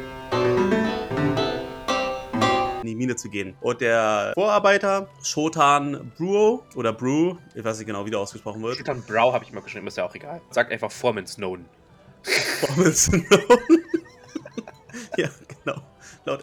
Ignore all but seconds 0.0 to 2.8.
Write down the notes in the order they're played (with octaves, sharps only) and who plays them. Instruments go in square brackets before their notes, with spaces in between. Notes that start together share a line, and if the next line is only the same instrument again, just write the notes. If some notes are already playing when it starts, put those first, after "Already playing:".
Already playing: [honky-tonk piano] C3
[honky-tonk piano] B2 [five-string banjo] D4 A4 C5
[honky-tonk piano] B2
G3
A3
[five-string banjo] B3 E4 A4
[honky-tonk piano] C3
D3
C3
[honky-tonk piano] C3 [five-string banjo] B3 E4 A4
[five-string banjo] G3 C4 G4
[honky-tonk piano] A2
[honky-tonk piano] B2 [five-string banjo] G3 C4 G4